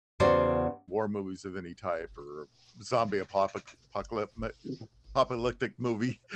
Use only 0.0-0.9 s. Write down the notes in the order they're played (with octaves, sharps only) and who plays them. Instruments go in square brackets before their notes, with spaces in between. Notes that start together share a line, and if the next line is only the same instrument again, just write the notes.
[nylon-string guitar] E2 C#3 F#4 C5 D5